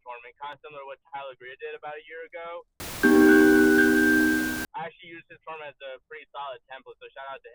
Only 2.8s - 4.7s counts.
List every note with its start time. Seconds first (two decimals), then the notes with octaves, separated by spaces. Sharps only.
3.03 B3 D#4 G4 G6
3.29 F#6
3.53 F#6
3.78 G6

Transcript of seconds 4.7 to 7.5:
I actually used his form as a pretty solid template, so shout out to